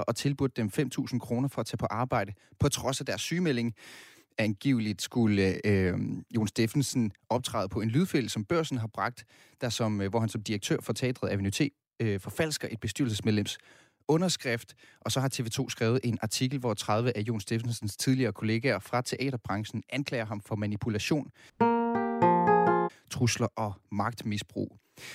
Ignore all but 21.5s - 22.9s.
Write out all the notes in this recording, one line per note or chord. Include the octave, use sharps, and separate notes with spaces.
A#3
G4
F3
G#4
F4